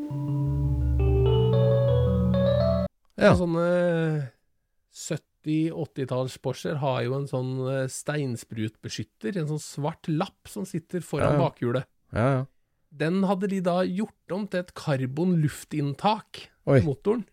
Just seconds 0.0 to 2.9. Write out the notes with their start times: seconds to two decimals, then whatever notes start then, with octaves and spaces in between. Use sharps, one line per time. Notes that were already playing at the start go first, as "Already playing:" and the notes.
Already playing: D4
0.10 C#3
0.28 C#3
0.47 C#2
0.63 B2
0.81 C#2
1.00 B2 G4
1.17 B2
1.26 A4
1.36 F#3
1.53 B2 C#5
1.71 B2 C#5
1.88 E2 B4
2.07 F#3
2.25 B2
2.34 C#5
2.42 E2 D5
2.60 F#3 E5